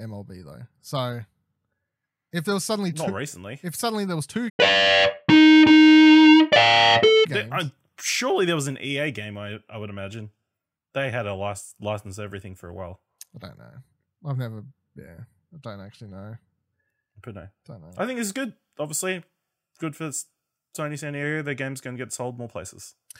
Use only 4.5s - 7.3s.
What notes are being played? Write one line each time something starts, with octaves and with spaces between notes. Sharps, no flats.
B4 D5
D#4
D#4
D5 F5
A4